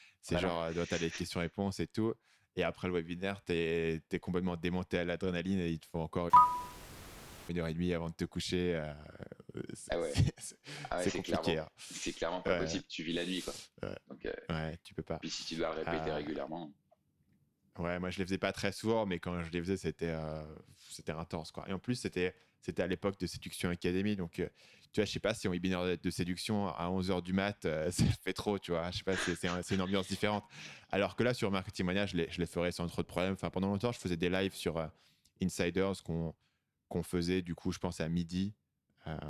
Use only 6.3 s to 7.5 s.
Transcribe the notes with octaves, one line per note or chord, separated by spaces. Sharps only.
B5 D#6